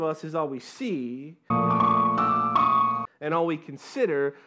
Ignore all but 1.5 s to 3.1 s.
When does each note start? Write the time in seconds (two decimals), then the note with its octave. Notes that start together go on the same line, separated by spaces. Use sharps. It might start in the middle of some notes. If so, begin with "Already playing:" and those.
Already playing: A#2 F3 A3 C#6 D#6
1.70 D6
1.80 C#6 D#6
2.18 D6 E6
2.55 C#6 D#6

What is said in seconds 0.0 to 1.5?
us is all we see,